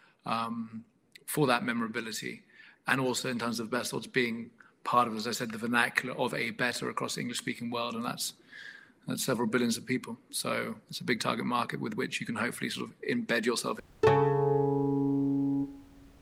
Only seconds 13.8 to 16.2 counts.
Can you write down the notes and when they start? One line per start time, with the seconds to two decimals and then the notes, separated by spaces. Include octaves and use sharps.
14.03 C#3 A4